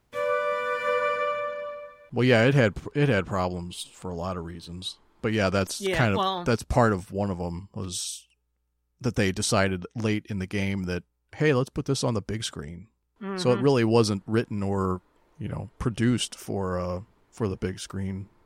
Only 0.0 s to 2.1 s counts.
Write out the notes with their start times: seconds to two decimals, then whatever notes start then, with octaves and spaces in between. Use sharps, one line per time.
0.14 B4 D5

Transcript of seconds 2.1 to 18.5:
Well, yeah, it had it had problems for a lot of reasons. But yeah, that's Yeah, kind of well- that's part of one of them was that they decided late in the game that hey, let's put this on the big screen. So it Mhm. really wasn't written or, you know, produced for uh for the big screen.